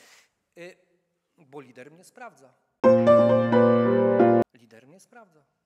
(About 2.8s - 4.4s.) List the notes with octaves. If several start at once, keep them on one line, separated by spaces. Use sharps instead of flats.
A#2 C5
D5
A#2
C5
A#2 B4
G3
A#2 F4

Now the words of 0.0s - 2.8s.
Y, bo lider mnie sprawdza.